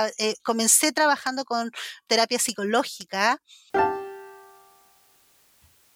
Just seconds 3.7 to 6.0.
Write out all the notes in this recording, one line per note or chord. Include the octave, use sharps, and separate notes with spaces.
G4 F5 A5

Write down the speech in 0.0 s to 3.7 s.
eh, comencé trabajando con terapia psicológica,